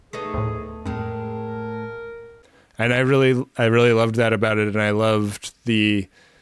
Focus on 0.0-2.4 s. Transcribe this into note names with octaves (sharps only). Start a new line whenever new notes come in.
A3 B3 D#4 G#4 A#6
D2 A2
F2 A2 G#3 A#4